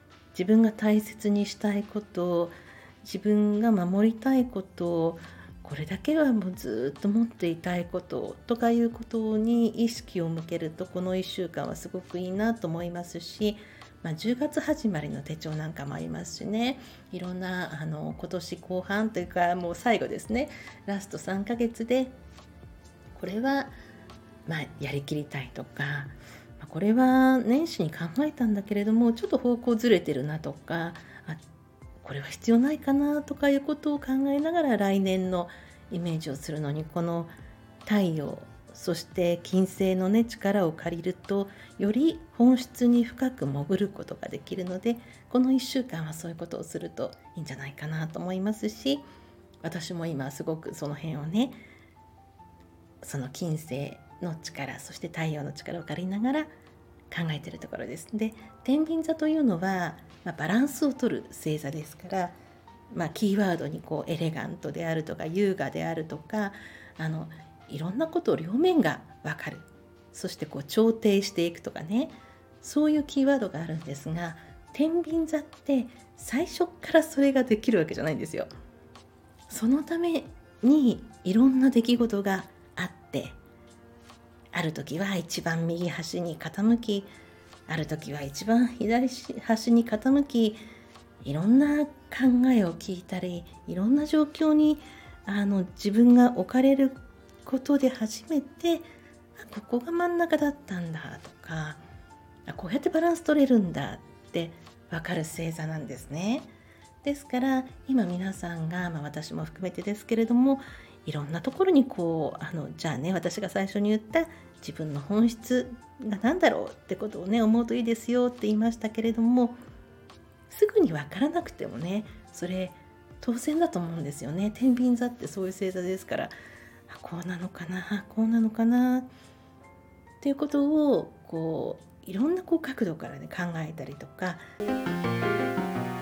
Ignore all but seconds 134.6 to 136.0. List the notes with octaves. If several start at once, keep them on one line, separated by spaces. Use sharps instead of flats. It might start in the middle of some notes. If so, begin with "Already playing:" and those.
Already playing: G#3 F4 G4
C4
F3
A#2
G#3 F4 G4
C4
F#3
B2